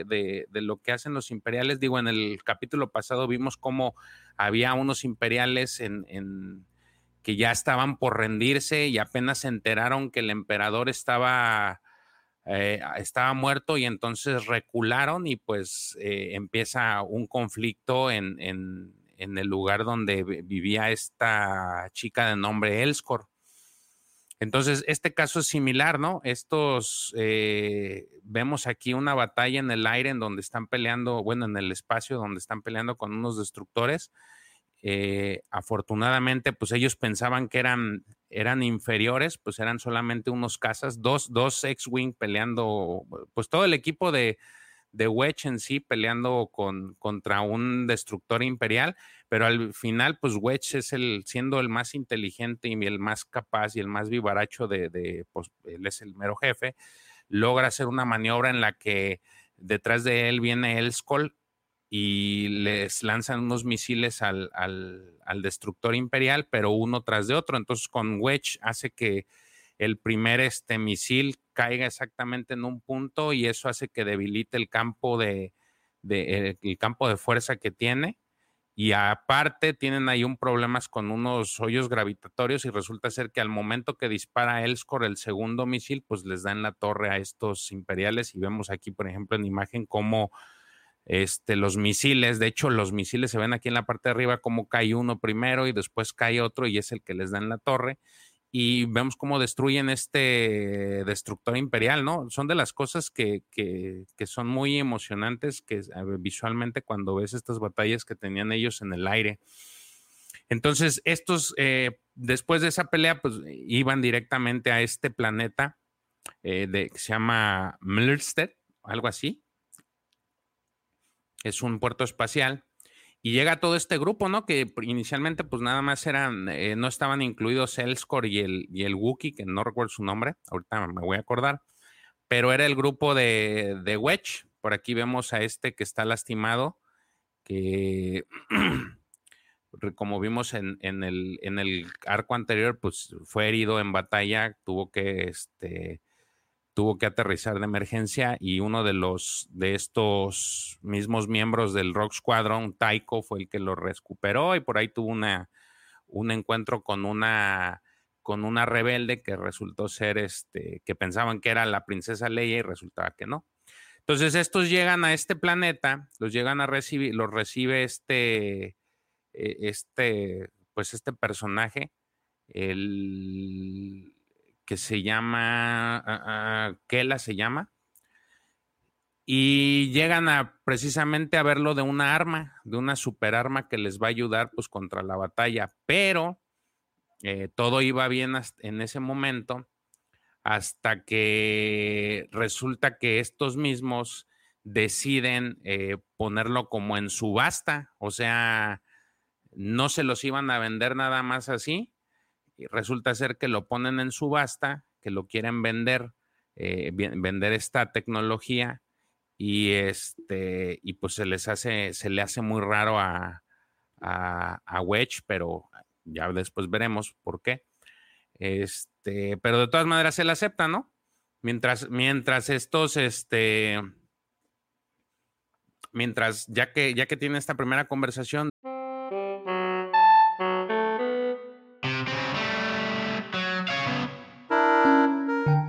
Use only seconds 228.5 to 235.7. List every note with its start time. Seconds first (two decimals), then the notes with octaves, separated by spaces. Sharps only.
228.64 C4
229.10 G3
229.47 F#3
229.94 A5
230.40 F#3
230.69 A3
230.98 B3
231.84 C3
232.08 C#3 C4
232.34 G3 A3
233.34 F#3
233.68 C#5 F5
233.86 C#3 B3
234.50 D4 E4 A#4
234.85 C#4
235.28 A#4
235.46 D3 G5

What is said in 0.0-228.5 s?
de, lo que hacen los imperiales. Digo, en el capítulo pasado vimos cómo había unos imperiales en, en, que ya estaban por rendirse y apenas se enteraron que el emperador estaba eh, estaba muerto y entonces recularon y pues eh, empieza un conflicto en, el lugar donde vivía esta chica de nombre Elskor. Entonces, este caso es similar, ¿no? Estos, eh, vemos aquí una batalla en el aire en donde están peleando, bueno, en el espacio donde están peleando con unos destructores. afortunadamente, pues ellos pensaban que eran eran inferiores, pues eran solamente unos casas, dos, dos X-Wing peleando, pues todo el equipo de, de Wedge en sí peleando con, contra un destructor imperial, pero al final, pues Wedge es el, siendo el más inteligente y el más capaz y el más vivaracho de, pues él es el mero jefe, logra hacer una maniobra en la que detrás de él viene el Skull y les lanzan unos misiles al, destructor imperial, pero uno tras de otro. Entonces con Wedge hace que el primer este, misil caiga exactamente en un punto y eso hace que debilite el campo de, eh, el campo de fuerza que tiene. Y aparte tienen ahí un problemas con unos hoyos gravitatorios y resulta ser que al momento que dispara Elskor el segundo misil, pues les da en la torre a estos imperiales y vemos aquí, por ejemplo, en imagen cómo este, los misiles, de hecho los misiles se ven aquí en la parte de arriba como cae uno primero y después cae otro y es el que les da en la torre y vemos cómo destruyen este destructor imperial, ¿no? Son de las cosas que, que, son muy emocionantes que visualmente cuando ves estas batallas que tenían ellos en el aire. Entonces, estos, eh, después de esa pelea, pues iban directamente a este planeta eh, de, que se llama Mlstead, algo así, es un puerto espacial. Y llega todo este grupo, ¿no? Que inicialmente pues nada más eran, eh, no estaban incluidos Elskor y el, y el Wookiee, que no recuerdo su nombre, ahorita me voy a acordar, pero era el grupo de, de Wedge. Por aquí vemos a este que está lastimado, que como vimos en, en, el, en el arco anterior, pues fue herido en batalla, tuvo que este, tuvo que aterrizar de emergencia y uno de los de estos mismos miembros del Rock Squadron, Taiko, fue el que lo recuperó y por ahí tuvo una, un encuentro con una con una rebelde que resultó ser este que pensaban que era la princesa Leia y resultaba que no. Entonces estos llegan a este planeta, los llegan a recibir, los recibe este e, este pues este personaje el que se llama, uh, uh, Kela se llama, y llegan a precisamente a verlo de una arma, de una superarma que les va a ayudar pues contra la batalla, pero eh, todo iba bien en ese momento hasta que resulta que estos mismos deciden eh, ponerlo como en subasta, o sea, no se los iban a vender nada más así, y resulta ser que lo ponen en subasta, que lo quieren vender, eh, vender esta tecnología y este y pues se les hace se le hace muy raro a, a, Wedge, pero ya después veremos por qué. Este, pero de todas maneras se le acepta, ¿no? Mientras, mientras estos, este, mientras, ya que, ya que tiene esta primera conversación,